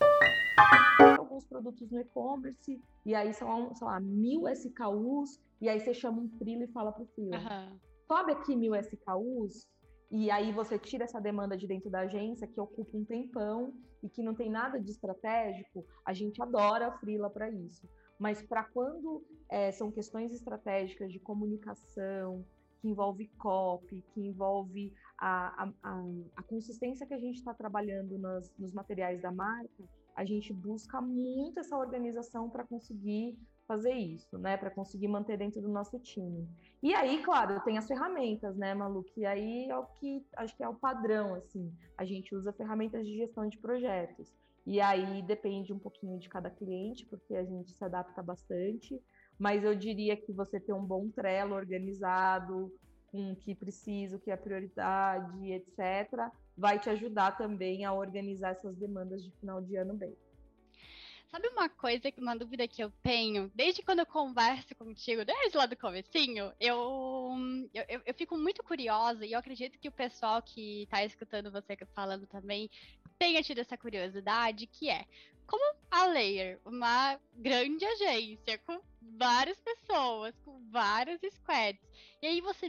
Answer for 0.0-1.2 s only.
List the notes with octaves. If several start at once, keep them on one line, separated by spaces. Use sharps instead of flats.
D5
A#6 B6 F7
G#5 C6 D6 D#6 G6 A6
D#6 F#6 G#6 A6 B6 D7
C#4 G#4 A#4 C#5 F#5